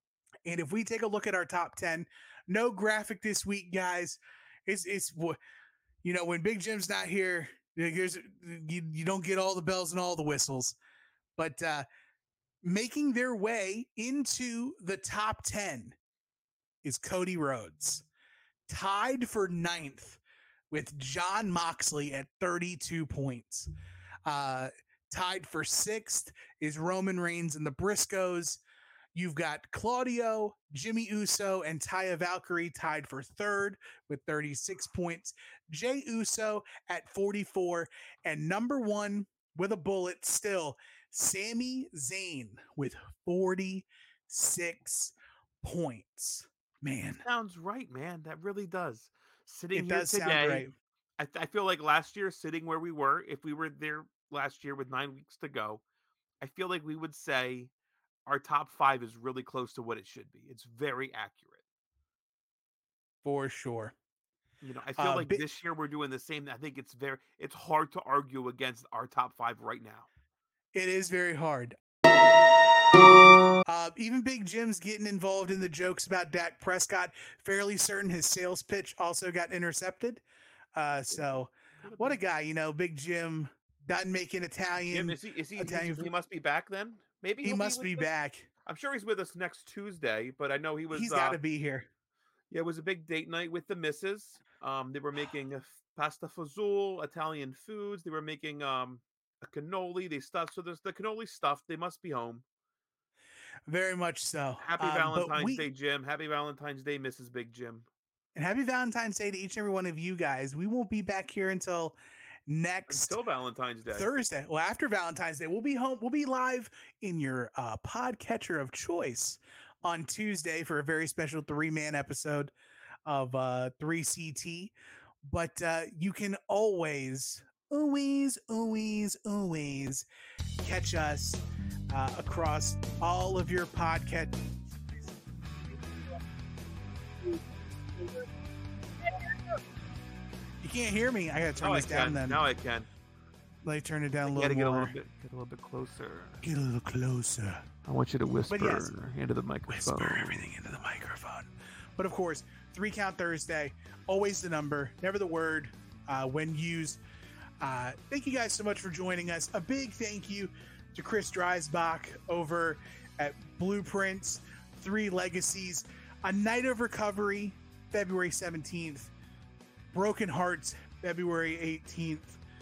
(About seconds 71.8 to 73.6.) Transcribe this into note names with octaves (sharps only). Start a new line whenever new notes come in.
E5 A#5
F#3 D6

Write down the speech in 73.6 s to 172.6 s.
Uh, even Big Jim's getting involved in the jokes about Dak Prescott. Fairly certain his sales pitch also got intercepted. Uh, so, what a guy, you know, Big Jim doesn't make an Italian. Jim, is he? Is he? Italian he's- he must be back then. Maybe he must with be back. I'm sure he's with us next Tuesday, but I know he was. He's uh, got to be here. Yeah, it was a big date night with the missus. Um, they were making pasta fazool, Italian foods. They were making um a cannoli. They stuffed. So there's the cannoli stuffed. They must be home. Very much so. Happy Um, Valentine's we- Day, Jim. Happy Valentine's Day, Mrs. Big Jim. And happy Valentine's Day to each and every one of you guys. We won't be back here until next Until Valentine's Day. Thursday. Well, after Valentine's Day, we'll be home. We'll be live in your uh, podcatcher of choice on Tuesday for a very special three man episode of uh, 3CT. But uh, you can always, always, always, always catch us uh, across all of your podcast. You can't hear me. I gotta turn Now this down then. Now I can. Let me turn it down a little gotta get a more. little bit, get a little bit closer. Get a little closer. I want you to whisper yes. into the microphone. Whisper everything into the microphone. But of course, three count Thursday, always the number, never the word uh, when used. Uh, thank you guys so much for joining us. A big thank you to Chris Dreisbach over at Blueprints, Three Legacies, A Night of Recovery, February 17th. Broken Hearts February 18th.